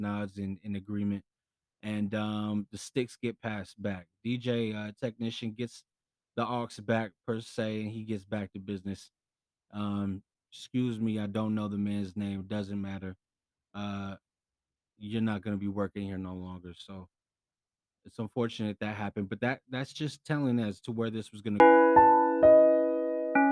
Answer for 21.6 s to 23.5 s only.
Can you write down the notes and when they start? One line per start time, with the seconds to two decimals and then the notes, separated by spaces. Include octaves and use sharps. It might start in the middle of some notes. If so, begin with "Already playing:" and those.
Already playing: C#4 E4 B4 G#5
21.96 A5
22.43 D#5
23.35 C#4